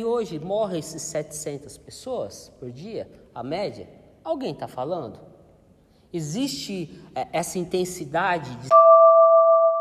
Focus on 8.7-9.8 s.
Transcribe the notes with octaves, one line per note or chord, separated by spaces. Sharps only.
E5 D6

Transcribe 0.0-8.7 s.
hoje morrem esses 700 pessoas por dia, a média. Alguém está falando? Existe é, essa intensidade de